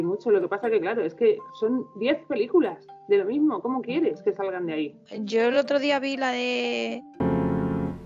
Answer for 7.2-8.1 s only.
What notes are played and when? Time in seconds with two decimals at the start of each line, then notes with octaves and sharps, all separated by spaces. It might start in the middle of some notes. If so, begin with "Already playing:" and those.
Already playing: F2 C#3 F#3 A3 C4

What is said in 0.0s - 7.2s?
mucho. Lo que pasa que, claro, es que son 10 películas de lo mismo. ¿Cómo quieres que salgan de ahí? Yo el otro día vi la de